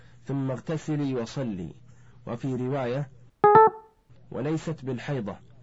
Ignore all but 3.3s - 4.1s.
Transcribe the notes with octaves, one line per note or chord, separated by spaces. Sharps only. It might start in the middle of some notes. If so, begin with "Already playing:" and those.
G#4
A4